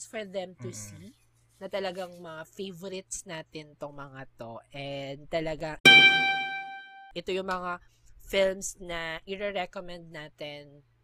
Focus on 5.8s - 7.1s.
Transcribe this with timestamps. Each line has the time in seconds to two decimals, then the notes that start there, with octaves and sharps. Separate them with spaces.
5.85 G5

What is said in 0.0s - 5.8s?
for them to see na talagang mga favorites natin tong mga to. And talagang,